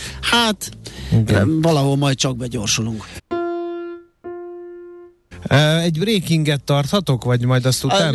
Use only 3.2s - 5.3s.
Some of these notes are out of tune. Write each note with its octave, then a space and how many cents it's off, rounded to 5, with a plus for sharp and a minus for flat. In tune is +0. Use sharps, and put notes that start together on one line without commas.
F4 -25
F4 +5